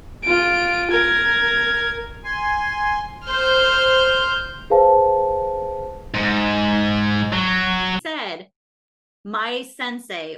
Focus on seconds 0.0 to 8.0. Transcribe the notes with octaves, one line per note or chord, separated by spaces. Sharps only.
F4 D7
A#4 G#6
G#5 C6
C5 F6 G6
G#4 B4 C5 F5 A5
G#2
F#3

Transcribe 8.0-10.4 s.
said, "My sensei